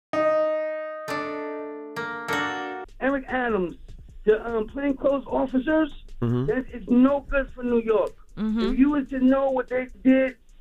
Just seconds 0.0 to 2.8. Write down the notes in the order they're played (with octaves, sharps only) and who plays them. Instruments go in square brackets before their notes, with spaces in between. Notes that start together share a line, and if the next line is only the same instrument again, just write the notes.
[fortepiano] D#4
[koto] A3 D4
A#3
[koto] A#3 F#4 [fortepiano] D4 A4